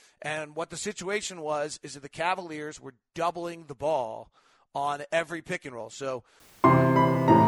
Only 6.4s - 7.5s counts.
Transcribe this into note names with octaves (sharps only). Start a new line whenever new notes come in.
C3 E3 C6
B5
A2 E3 A#5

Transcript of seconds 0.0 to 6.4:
And what the situation was is that the Cavaliers were doubling the ball on every pick and roll. So